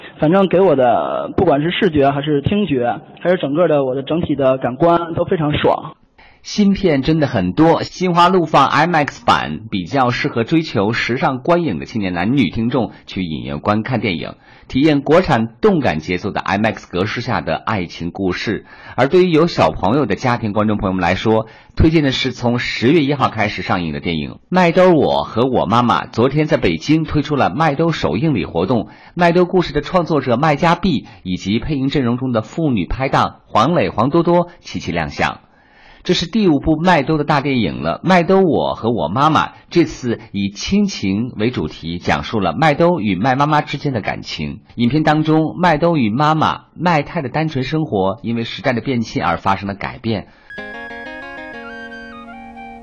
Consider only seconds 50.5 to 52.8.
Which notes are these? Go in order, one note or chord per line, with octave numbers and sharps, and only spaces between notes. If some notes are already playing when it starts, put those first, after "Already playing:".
Already playing: G#6
G#3 C4
A#3 C#4
A#3 C#4
C4 D#4
C#4 F4
C4 D#4
A#3 C#4
F6
G6
G6
D#6
F5
G5
G5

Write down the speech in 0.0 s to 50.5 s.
反正给我的不管是视觉还是听觉，还是整个的我的整体的感官都非常爽。新片真的很多，《心花怒放》IMAX 版比较适合追求时尚观影的青年男女听众去影院观看电影，体验国产动感节奏的 IMAX 格式下的爱情故事。而对于有小朋友的家庭观众朋友们来说，推荐的是从十月一号开始上映的电影《麦兜我和我妈妈》。昨天在北京推出了麦兜首映礼活动，麦兜故事的创作者麦家碧以及配音阵容中的妇女拍档黄磊、黄多多齐齐亮相。这是第五部麦兜的大电影了。麦兜我和我妈妈这次以亲情为主题，讲述了麦兜与麦妈妈之间的感情。影片当中，麦兜与妈妈麦太的单纯生活，因为时代的变迁而发生了改变。